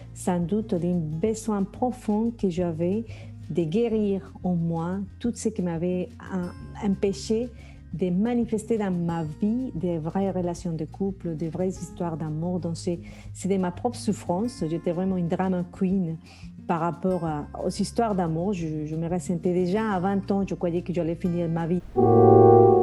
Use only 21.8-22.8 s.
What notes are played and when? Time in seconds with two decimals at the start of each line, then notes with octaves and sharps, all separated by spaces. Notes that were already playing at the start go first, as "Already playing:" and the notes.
21.96 A2 A#3 F#4 G4